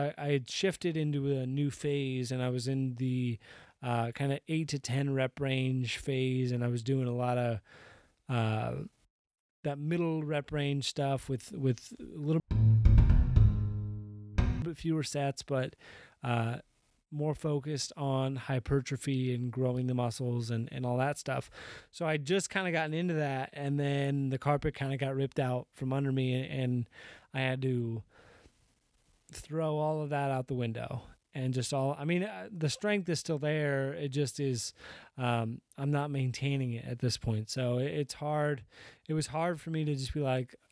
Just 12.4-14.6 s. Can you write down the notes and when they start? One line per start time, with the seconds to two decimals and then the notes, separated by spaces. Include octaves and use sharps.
12.51 A2
12.85 A2
12.98 B2
13.10 B2
13.36 G#2
14.38 B2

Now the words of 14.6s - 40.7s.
bit fewer sets, but uh, more focused on hypertrophy and growing the muscles and, and all that stuff. So I just kind of gotten into that. And then the carpet kind of got ripped out from under me and I had to throw all of that out the window and just all i mean uh, the strength is still there it just is um, i'm not maintaining it at this point so it, it's hard it was hard for me to just be like